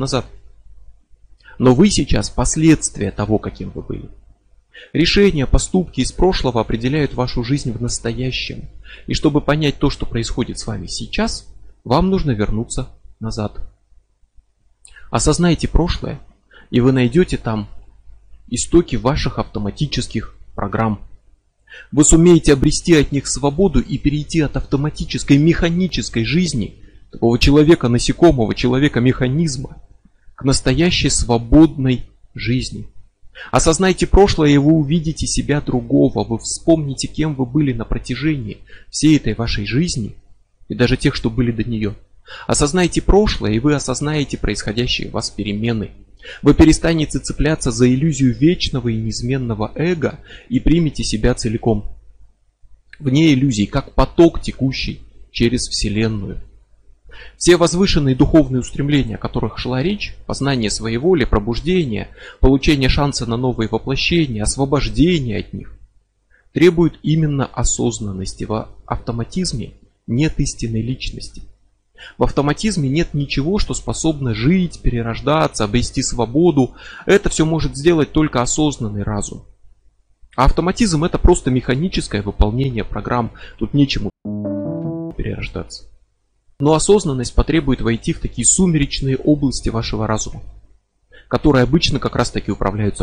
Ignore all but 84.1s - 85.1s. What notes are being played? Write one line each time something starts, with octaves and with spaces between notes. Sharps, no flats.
G#2
D4
E3
E3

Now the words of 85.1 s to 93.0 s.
перерождаться. Но осознанность потребует войти в такие сумеречные области вашего разума, которые обычно как раз таки управляются